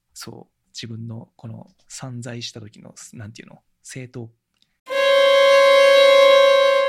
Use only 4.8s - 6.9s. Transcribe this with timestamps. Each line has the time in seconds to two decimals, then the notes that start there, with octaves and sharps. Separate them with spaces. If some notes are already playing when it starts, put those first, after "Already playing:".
4.92 C5 C#5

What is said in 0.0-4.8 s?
そう、自分のこの散財した時の、なんていうの、正当、